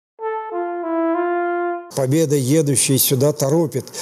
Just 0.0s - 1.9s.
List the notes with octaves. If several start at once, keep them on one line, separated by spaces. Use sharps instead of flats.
A4
F4
E4
F4